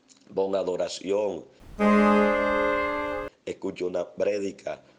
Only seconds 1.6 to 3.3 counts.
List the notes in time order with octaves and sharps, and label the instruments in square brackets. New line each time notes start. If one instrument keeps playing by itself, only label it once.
[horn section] G#3 [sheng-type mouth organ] D4 G#4 C5